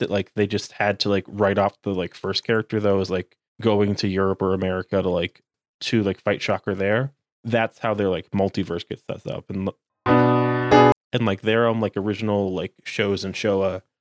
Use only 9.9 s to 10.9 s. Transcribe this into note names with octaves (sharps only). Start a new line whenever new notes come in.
B2 B3 D4
B2 B3 D4 G#4